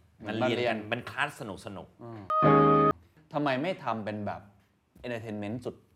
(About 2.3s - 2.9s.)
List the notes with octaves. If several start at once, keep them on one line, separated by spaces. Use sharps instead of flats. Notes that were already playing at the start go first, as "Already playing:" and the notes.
Already playing: D#5
D#2 D#3 G#3 C#4 G#4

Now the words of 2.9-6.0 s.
ทำไมไม่ทำเป็นแบบ entertainment สุด